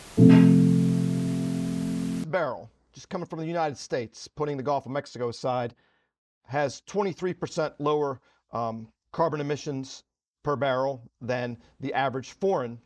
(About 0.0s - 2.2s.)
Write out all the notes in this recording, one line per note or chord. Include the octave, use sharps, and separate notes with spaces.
C3 F3 A3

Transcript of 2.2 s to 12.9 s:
barrel, just coming from the United States, putting the Gulf of Mexico aside, has 23% lower um, carbon emissions per barrel than the average foreign